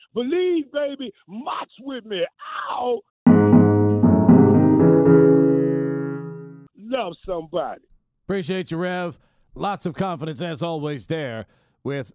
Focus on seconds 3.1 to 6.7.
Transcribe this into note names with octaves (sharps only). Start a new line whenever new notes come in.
G#2
G#2
F#2 A2
G#2 C3
C3 D#3
C#3 E3
C#3 E3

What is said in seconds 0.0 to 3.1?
Believe, baby. March with me. I'll